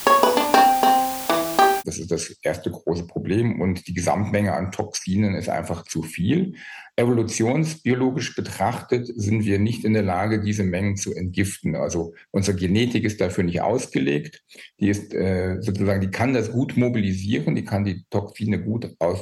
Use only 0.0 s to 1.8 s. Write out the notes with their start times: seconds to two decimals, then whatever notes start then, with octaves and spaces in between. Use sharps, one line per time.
0.07 C#5
0.23 B4
0.37 D4
0.54 C4
0.83 C4
1.29 E3
1.59 G4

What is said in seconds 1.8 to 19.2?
Das ist das erste große Problem. Und die Gesamtmenge an Toxinen ist einfach zu viel. Evolutionsbiologisch betrachtet sind wir nicht in der Lage, diese Mengen zu entgiften. Also unsere Genetik ist dafür nicht ausgelegt. Die ist äh, sozusagen, die kann das gut mobilisieren, die kann die Toxine gut aus